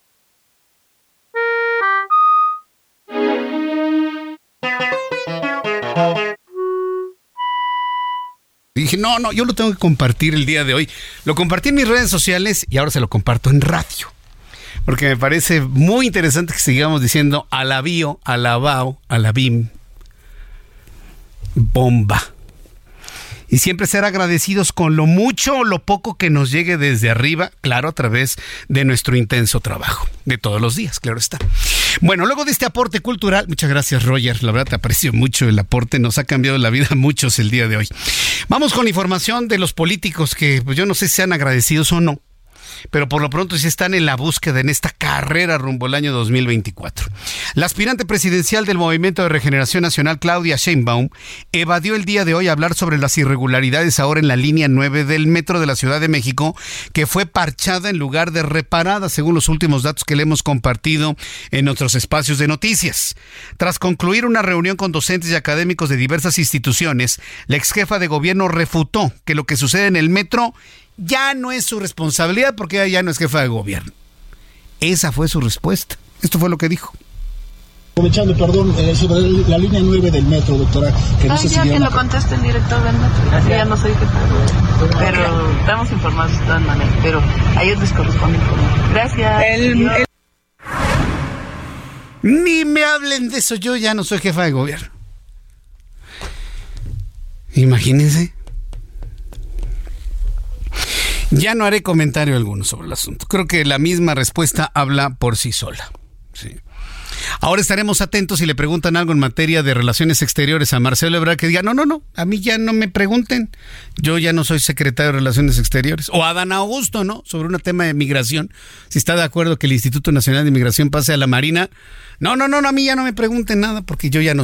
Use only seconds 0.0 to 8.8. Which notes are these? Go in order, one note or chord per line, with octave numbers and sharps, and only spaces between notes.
A#4
G4
D#6
B3 C#4 D#4 G#4
D#4
B3
B3
C5
B4
E3
C#4
G#3
A#2
E3
G#3
F#4
B5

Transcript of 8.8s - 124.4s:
Dije, no, no, yo lo tengo que compartir el día de hoy. Lo compartí en mis redes sociales y ahora se lo comparto en radio. Porque me parece muy interesante que sigamos diciendo alabío, alabao, alabim, bomba y siempre ser agradecidos con lo mucho o lo poco que nos llegue desde arriba, claro, a través de nuestro intenso trabajo, de todos los días, claro está. Bueno, luego de este aporte cultural, muchas gracias Roger, la verdad te aprecio mucho el aporte, nos ha cambiado la vida a muchos el día de hoy. Vamos con información de los políticos que pues, yo no sé si sean agradecidos o no pero por lo pronto sí están en la búsqueda en esta carrera rumbo al año 2024. La aspirante presidencial del Movimiento de Regeneración Nacional, Claudia Sheinbaum, evadió el día de hoy hablar sobre las irregularidades ahora en la línea 9 del metro de la Ciudad de México, que fue parchada en lugar de reparada, según los últimos datos que le hemos compartido en nuestros espacios de noticias. Tras concluir una reunión con docentes y académicos de diversas instituciones, la ex jefa de gobierno refutó que lo que sucede en el metro ya no es su responsabilidad porque ella ya no es jefa de gobierno. Esa fue su respuesta. Esto fue lo que dijo. Aprovechando, perdón, eh, sobre la línea 9 del metro, doctora. Que no sé ya que lo conteste el director del metro. Ya no soy jefa. Pero estamos informados de todas maneras. Pero a ellos les corresponde Gracias. Ni me hablen de eso. Yo ya no soy jefa de gobierno. Imagínense. Ya no haré comentario alguno sobre el asunto. Creo que la misma respuesta habla por sí sola. Ahora estaremos atentos si le preguntan algo en materia de relaciones exteriores a Marcelo Ebrard que diga, no, no, no, a mí ya no me pregunten, yo ya no soy secretario de Relaciones Exteriores. O a Dan Augusto, ¿no? Sobre un tema de migración, si está de acuerdo que el Instituto Nacional de Migración pase a la Marina. No, no, no, no a mí ya no me pregunten nada porque yo ya no